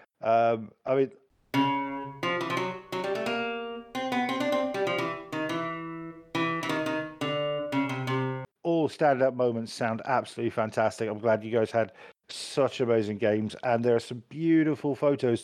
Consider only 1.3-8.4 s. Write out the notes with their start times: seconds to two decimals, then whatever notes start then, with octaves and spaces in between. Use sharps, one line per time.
1.54 C#3
2.23 F3
2.41 E3
2.50 F3
2.57 F#3
2.92 F#3
3.04 G3
3.15 A3
3.26 A#3
3.95 C4
4.12 B3
4.29 C4
4.40 D4
4.52 C4
4.74 G3
4.87 F3
4.98 E3
5.32 D#3
5.49 E3
6.35 E3
6.63 E3
6.69 D#3
6.86 D#3
7.21 D3
7.72 C#3
7.89 C3
8.07 C3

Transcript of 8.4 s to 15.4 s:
all stand up moments sound absolutely fantastic. I'm glad you guys had such amazing games, and there are some beautiful photos